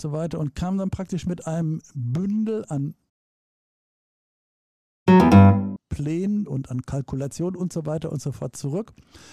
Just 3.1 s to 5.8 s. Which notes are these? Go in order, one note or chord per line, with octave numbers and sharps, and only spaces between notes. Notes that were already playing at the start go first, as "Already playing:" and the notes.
F#3
E2
G2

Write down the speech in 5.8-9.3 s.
Plänen und an Kalkulationen und so weiter und so fort zurück